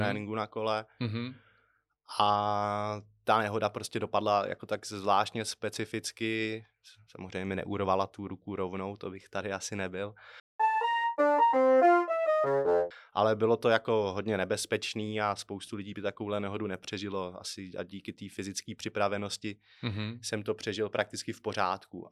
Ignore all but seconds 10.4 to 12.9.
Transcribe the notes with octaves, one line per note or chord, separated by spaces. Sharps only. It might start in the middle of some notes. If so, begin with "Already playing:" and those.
A5
A#5
D4
A#5
C4
F4
E5
D#5
C#3
F2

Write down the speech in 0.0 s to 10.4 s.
tréninku na kole. Mm-hmm. A ta nehoda prostě dopadla jako tak zvláštně specificky. Samozřejmě mi neurovala tu ruku rovnou, to bych tady asi nebyl.